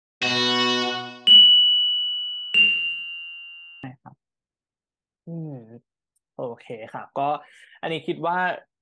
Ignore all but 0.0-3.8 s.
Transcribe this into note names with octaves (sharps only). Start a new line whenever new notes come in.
B2 F#4
F#7
F7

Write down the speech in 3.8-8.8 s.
ครับๆอืมโอเคค่ะก็อันนี้คิดว่า